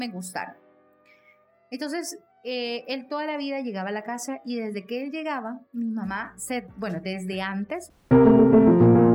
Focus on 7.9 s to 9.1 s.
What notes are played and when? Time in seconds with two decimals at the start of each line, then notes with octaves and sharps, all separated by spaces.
8.11 C3 A#4
8.25 A3
8.38 A3
8.53 A3
8.67 F3
8.80 A#2
8.95 A#2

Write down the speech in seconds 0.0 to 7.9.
me gustaron. Entonces, eh, él toda la vida llegaba a la casa y desde que él llegaba, mi mamá se, bueno, desde antes